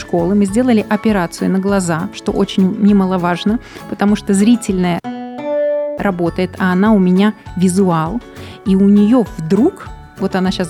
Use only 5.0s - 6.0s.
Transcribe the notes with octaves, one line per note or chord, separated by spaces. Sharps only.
B3
D4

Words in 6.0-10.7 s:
работает, а она у меня визуал. И у нее вдруг, вот она сейчас